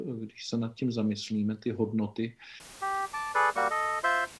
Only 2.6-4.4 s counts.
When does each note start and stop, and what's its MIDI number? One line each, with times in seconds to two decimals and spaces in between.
2.81 3.05 67
3.13 3.32 81
3.13 3.32 86
3.35 3.49 68
3.35 3.49 69
3.35 3.49 71
3.35 3.49 74
3.56 3.68 55
3.56 3.68 58
3.56 3.68 66
3.56 3.68 85
3.71 3.99 69
3.71 3.99 75
4.04 4.24 65
4.04 4.24 72
4.04 4.24 76
4.04 4.24 84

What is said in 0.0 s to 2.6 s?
když se nad tím zamyslíme, ty hodnoty